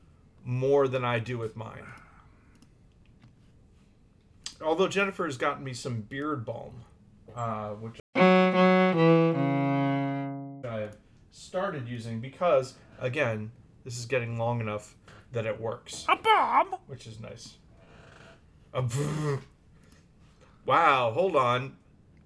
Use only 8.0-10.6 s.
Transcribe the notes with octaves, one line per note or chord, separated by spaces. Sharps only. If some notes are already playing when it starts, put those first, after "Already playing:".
F#3
F#3
E3
C#3